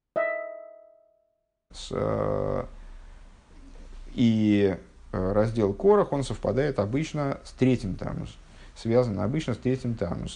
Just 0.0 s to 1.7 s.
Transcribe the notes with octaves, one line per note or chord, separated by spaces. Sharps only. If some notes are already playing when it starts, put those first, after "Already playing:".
D#5 E5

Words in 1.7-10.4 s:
С, э, и э, раздел Корах, он совпадает обычно с третьим тамус. Связан обычно с третьим тамус.